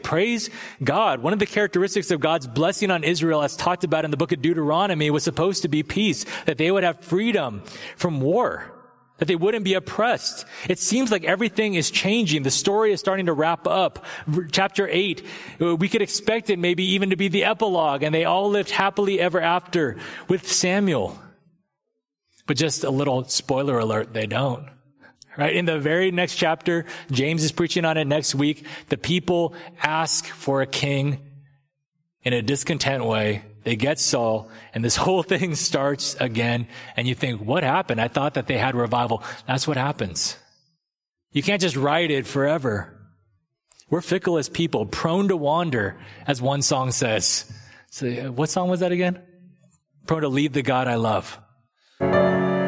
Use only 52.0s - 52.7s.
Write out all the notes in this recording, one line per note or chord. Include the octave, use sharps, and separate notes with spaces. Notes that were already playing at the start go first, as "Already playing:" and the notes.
Already playing: F#2 C#3 F#3 A3 C#5
F#2 D5